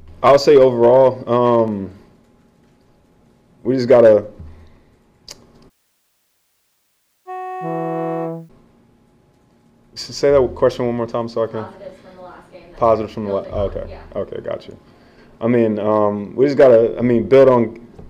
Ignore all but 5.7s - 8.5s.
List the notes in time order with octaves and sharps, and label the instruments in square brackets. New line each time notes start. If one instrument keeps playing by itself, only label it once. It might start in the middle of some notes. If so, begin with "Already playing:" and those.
[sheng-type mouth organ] F#4
[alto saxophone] E3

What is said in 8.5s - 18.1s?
say that question one more time so I can. Positives from the last game. Positives from the you're la- building on, okay, Yeah. okay, got you. I mean, um, we just gotta. I mean, build on